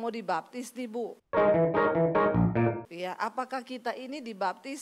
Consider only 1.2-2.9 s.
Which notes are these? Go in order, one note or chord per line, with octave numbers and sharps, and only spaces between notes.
G#3 D#4 A#4 C#5
E3
G#3 D#4 A#4 C#5
E3
G#3 D#4 A#4 C#5
A#1
A#2 A#3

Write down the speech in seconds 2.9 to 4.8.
ya. Apakah kita ini dibaptis